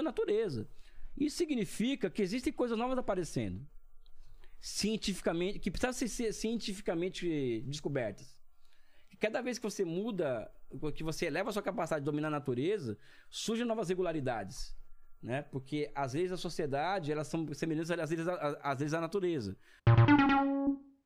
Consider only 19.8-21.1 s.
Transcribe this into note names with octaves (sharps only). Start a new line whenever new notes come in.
A#2
A#2
D4
C#4
C#4